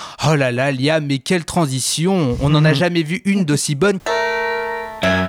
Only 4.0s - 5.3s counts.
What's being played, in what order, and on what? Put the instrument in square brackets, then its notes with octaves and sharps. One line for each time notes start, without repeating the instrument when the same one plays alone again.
[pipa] A3 [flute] A#4
[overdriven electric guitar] F#2 [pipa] E5 [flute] G#6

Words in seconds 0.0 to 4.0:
Oh là là, Liam, mais quelle transition On n'en a jamais vu une d'aussi bonne